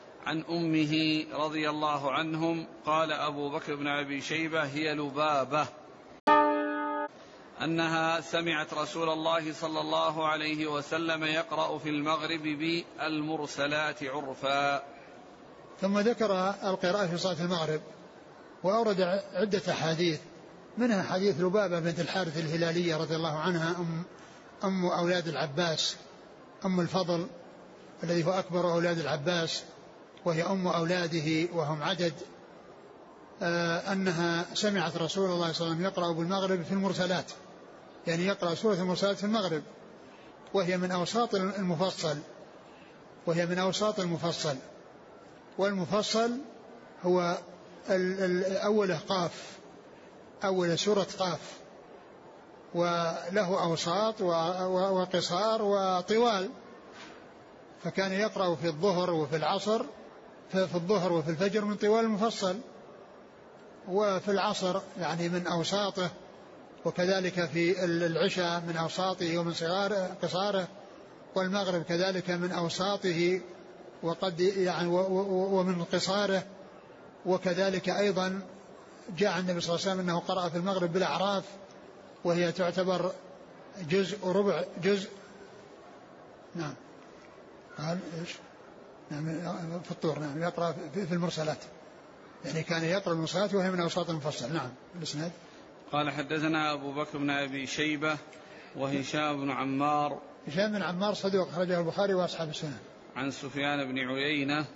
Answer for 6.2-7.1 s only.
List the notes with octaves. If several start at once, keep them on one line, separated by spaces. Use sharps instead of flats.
D4 G#4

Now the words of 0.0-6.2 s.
عن أمه رضي الله عنهم قال أبو بكر بن أبي شيبة هي لبابة